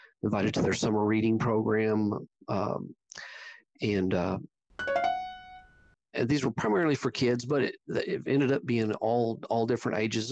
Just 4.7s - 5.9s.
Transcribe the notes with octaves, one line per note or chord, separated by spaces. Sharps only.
F#6
C#5
F5
F#5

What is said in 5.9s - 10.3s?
these were primarily for kids, but it, it, ended up being all all different ages.